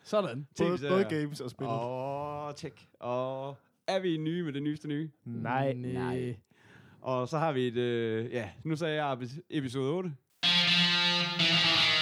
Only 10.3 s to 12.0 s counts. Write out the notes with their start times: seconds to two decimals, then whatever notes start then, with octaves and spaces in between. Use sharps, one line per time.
10.44 F3
10.68 F3
11.40 E3
11.53 F3
11.65 E3
11.76 D#3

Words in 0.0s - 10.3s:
Sådan. Både, TV-serier. både games og spil. Og tech. Og er vi nye med det nyeste nye? Nej. Nej. Og så har vi et, øh, ja, nu sagde jeg epi- episode 8,